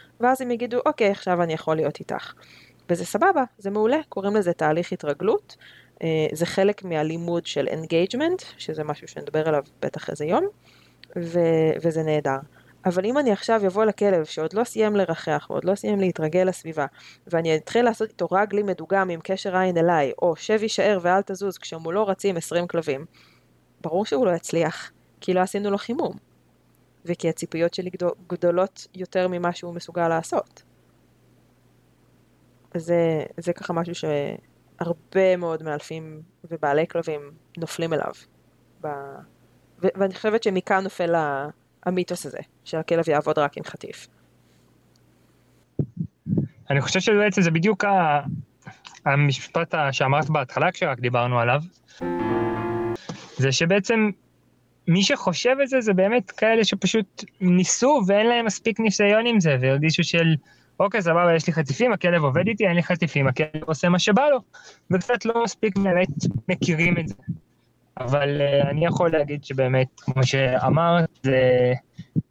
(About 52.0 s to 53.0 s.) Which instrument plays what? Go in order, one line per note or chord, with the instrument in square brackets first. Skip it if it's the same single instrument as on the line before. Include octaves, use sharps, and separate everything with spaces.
[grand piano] F3 [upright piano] C4
[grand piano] A2
[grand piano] A#2 [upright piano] D#3
[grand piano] A#2 [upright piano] F4